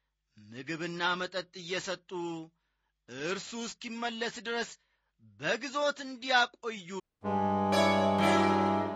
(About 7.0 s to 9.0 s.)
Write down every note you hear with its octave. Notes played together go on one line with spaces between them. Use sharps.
G2 G#3
E4 C#5 D5
F#3 E4 D5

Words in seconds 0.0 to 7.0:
ምግብና መጠጥ እየሰጡ እርሱ እስኪመለስ ድረስ በግዞት እንዲያቆዩ